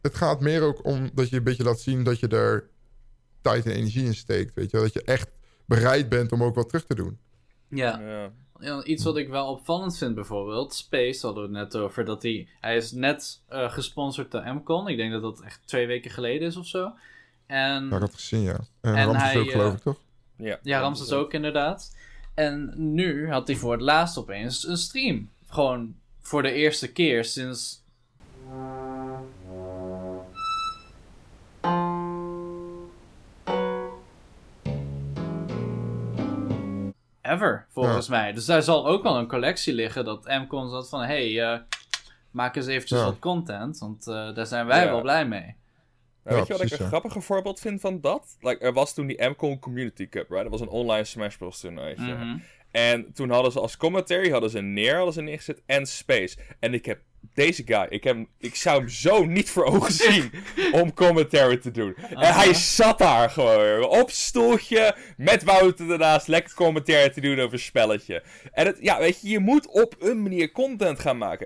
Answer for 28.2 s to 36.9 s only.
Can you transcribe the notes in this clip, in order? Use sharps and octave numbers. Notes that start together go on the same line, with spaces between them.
C3
F#2
E6
F3
F#3 B4
C#2
F#2 E3 G#3
D#1 A#1 F#3 G#3
B1 G#2 C4 D4
G2 C#4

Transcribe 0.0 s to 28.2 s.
Het gaat meer ook om dat je een beetje laat zien dat je er tijd en energie in steekt. Weet je wel? Dat je echt bereid bent om ook wat terug te doen. Ja. Ja. Ja, iets wat ik wel opvallend vind bijvoorbeeld, Space hadden we het net over, dat hij, hij is net eh, gesponsord door Mcon. Ik denk dat dat echt twee weken geleden is of zo. En Ja, ik had het gezien, ja. En, En Ramses hij, ook, geloof eh, ik, toch? Ja, Ja, Ramses ook inderdaad. En nu had hij voor het laatst opeens een stream. Gewoon voor de eerste keer sinds